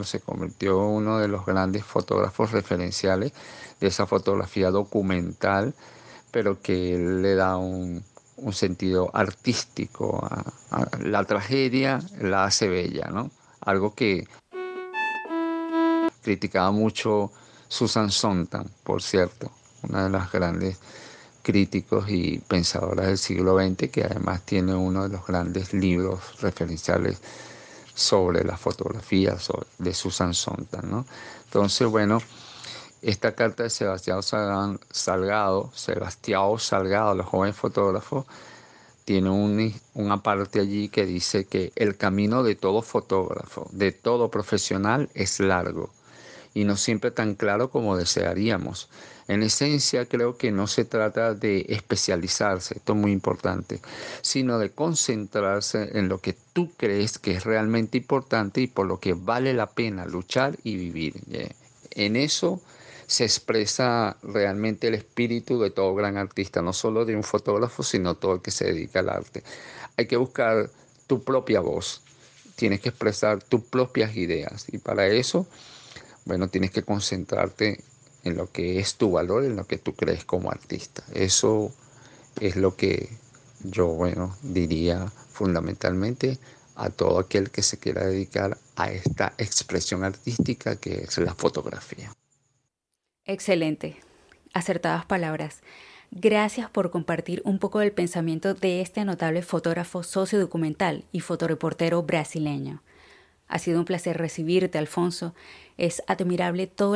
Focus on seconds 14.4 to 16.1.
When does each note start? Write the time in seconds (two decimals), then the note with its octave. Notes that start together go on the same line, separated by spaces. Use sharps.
14.53 F#4
14.94 A5
15.27 E4
15.71 E4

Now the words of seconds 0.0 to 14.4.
se convirtió en uno de los grandes fotógrafos referenciales de esa fotografía documental, pero que le da un, sentido artístico a, la tragedia, la hace bella, ¿no? Algo que